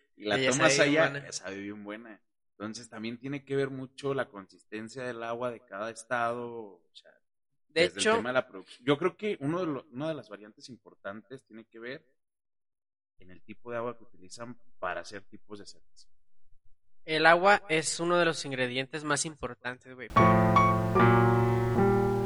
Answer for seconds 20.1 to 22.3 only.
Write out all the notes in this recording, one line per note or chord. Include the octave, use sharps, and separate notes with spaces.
A2 F3 C#6
C#6
A#2 F#3 D6
A#2 G3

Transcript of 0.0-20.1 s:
y la tomas allá, sabe bien buena. Entonces también tiene que ver mucho la consistencia del agua de cada estado. O sea, de hecho, yo creo que uno de una de las variantes importantes tiene que ver en el tipo de agua que utilizan para hacer tipos de cerveza. El agua es uno de los ingredientes más importantes, güey.